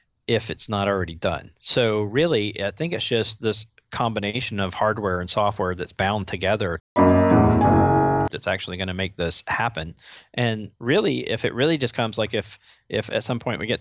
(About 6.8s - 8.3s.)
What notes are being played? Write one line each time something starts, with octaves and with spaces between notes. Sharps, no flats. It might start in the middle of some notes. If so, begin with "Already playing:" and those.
F#2 A#3 D#5 B5
E2 A2
F#1 G#5